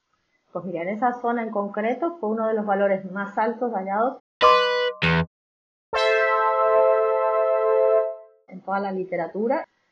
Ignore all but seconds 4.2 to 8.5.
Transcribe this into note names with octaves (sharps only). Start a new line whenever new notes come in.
B4 D#5 C6 D6
E2
A4 C5 E5